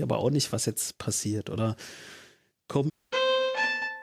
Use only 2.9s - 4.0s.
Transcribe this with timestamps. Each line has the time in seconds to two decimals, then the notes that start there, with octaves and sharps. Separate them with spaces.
3.12 C5
3.56 A5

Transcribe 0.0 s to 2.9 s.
aber auch nicht, was jetzt passiert. Oder kommen